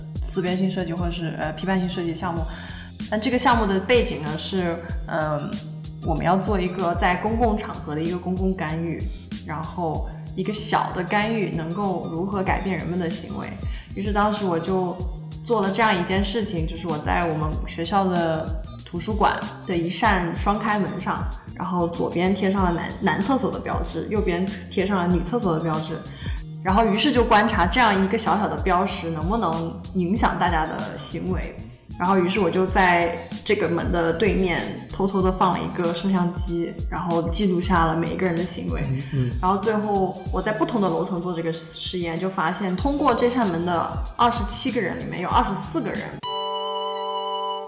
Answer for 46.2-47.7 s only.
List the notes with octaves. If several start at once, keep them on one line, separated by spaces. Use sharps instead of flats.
G3 G4 A4 B5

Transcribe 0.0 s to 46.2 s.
思辨性设计或者是呃批判性设计项目。但这个项目的背景呢是，嗯、我们要做一个在公共场合的一个公共干预，然后一个小的干预能够如何改变人们的行为。于是当时我就做了这样一件事情，就是我在我们学校的图书馆的一扇双开门上，然后左边贴上了男男厕所的标志，右边贴上了女厕所的标志。然后于是就观察这样一个小小的标识能不能影响大家的行为。然后于是我就在这个门的对面偷偷的放了一个摄像机，然后记录下了每一个人的行为。嗯然后最后我在不同的楼层做这个实验，就发现通过这扇门的二十七个人里面有二十四个人